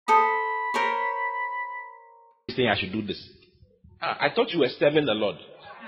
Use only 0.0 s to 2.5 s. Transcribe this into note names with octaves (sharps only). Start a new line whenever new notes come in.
A4 C5 B5 D#6
A#4 C5 C#5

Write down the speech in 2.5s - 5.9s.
saying I should do this? Ah, I thought you were serving the Lord.